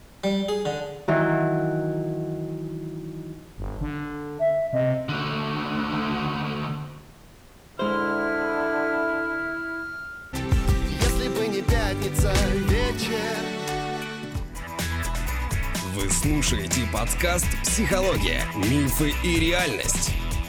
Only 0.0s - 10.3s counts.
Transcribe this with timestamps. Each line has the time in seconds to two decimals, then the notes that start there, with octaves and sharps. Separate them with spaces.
0.24 G3
0.49 G#4
0.65 D3
1.08 D#3 E3 F#3
3.58 G1
3.81 D3
4.40 E5
4.73 C3 D#5
5.09 D2 D3
7.79 D3 G#3 E4 C5 F6